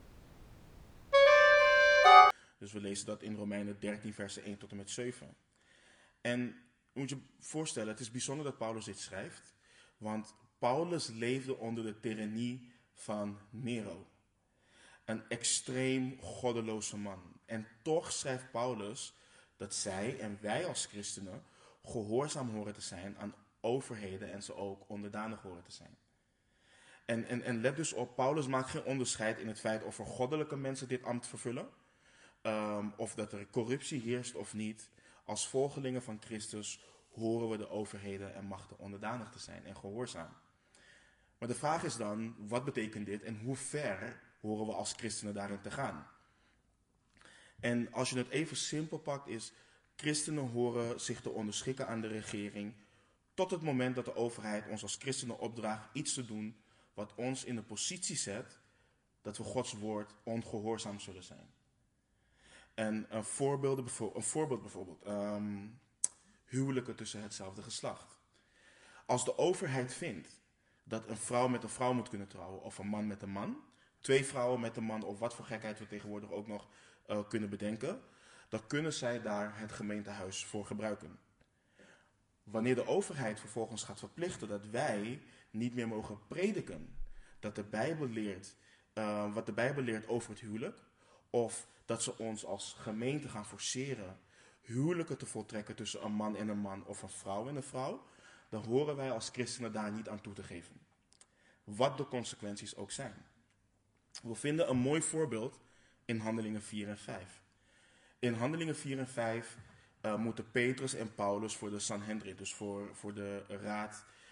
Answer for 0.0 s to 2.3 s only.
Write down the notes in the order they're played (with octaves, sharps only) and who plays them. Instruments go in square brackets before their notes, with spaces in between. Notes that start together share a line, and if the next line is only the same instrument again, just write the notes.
[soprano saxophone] C#5
[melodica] C5 [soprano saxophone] D5
[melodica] C5
[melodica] G4 G#4 [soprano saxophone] F#5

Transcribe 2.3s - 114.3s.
Dus we lezen dat in Romeinen 13, versen 1 tot en met 7. En moet je voorstellen, het is bijzonder dat Paulus dit schrijft. Want Paulus leefde onder de tirannie van Nero. Een extreem goddeloze man. En toch schrijft Paulus dat zij en wij als christenen gehoorzaam horen te zijn aan overheden en ze ook onderdanig horen te zijn. En, en, en let dus op, Paulus maakt geen onderscheid in het feit of er goddelijke mensen dit ambt vervullen, um, of dat er corruptie heerst of niet. Als volgelingen van Christus horen we de overheden en machten onderdanig te zijn en gehoorzaam. Maar de vraag is dan, wat betekent dit en hoe ver horen we als christenen daarin te gaan? En als je het even simpel pakt, is christenen horen zich te onderschikken aan de regering tot het moment dat de overheid ons als christenen opdraagt iets te doen wat ons in de positie zet dat we Gods woord ongehoorzaam zullen zijn. En een, voorbeeld, een voorbeeld bijvoorbeeld, um, huwelijken tussen hetzelfde geslacht. Als de overheid vindt dat een vrouw met een vrouw moet kunnen trouwen of een man met een man, twee vrouwen met een man of wat voor gekheid we tegenwoordig ook nog uh, kunnen bedenken, dan kunnen zij daar het gemeentehuis voor gebruiken. Wanneer de overheid vervolgens gaat verplichten dat wij niet meer mogen prediken dat de Bijbel leert, uh, wat de Bijbel leert over het huwelijk, of dat ze ons als gemeente gaan forceren huwelijken te voltrekken tussen een man en een man of een vrouw en een vrouw, dan horen wij als christenen daar niet aan toe te geven. Wat de consequenties ook zijn. We vinden een mooi voorbeeld in Handelingen 4 en 5. In Handelingen 4 en 5 uh, moeten Petrus en Paulus voor de Sanhedrin, dus voor, voor de raad,